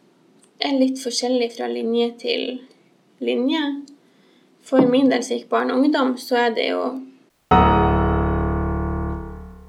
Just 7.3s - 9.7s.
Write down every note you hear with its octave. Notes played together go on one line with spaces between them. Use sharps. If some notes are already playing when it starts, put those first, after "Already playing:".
D1 G#4 F#5 A#5 D#6 E6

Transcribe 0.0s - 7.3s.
er litt forskjellig fra linje til linje. For min del som gikk barn og ungdom, så er det jo